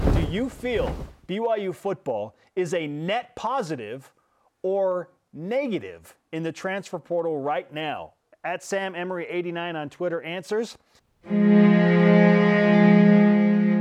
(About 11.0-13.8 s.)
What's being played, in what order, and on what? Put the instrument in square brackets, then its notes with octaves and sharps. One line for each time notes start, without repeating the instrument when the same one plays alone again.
[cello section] F3 G#3